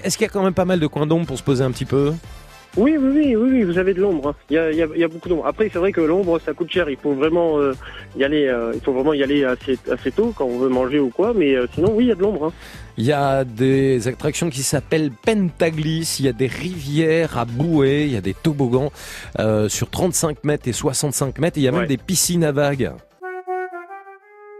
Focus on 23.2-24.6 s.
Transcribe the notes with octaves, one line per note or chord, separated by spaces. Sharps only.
F#4
F#4
F4
G4
G4
G#4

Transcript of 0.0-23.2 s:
Est-ce qu'il y a quand même pas mal de coins d'ombre pour se poser un petit peu? Oui, oui, oui, vous avez de l'ombre. hein. Il y a, y y beaucoup d'ombre. Après, c'est vrai que l'ombre, ça coûte cher. Il faut vraiment euh, y aller. euh, il faut vraiment y aller assez, assez tôt quand on veut manger ou quoi. Mais euh, sinon, oui, il y a de l'ombre. hein. Il y a des attractions qui s'appellent Pentaglis, il y a des rivières à bouée, il y a des toboggans sur 35 mètres et 65 mètres, et il y a même des piscines à vagues.